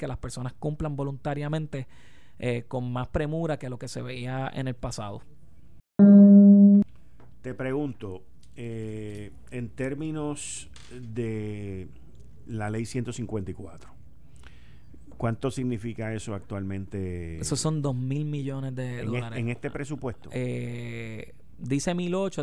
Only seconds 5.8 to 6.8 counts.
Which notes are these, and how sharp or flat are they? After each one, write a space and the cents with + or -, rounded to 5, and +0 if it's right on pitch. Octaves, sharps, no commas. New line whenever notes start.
G3 +45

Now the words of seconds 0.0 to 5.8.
que las personas cumplan voluntariamente eh, con más premura que lo que se veía en el pasado.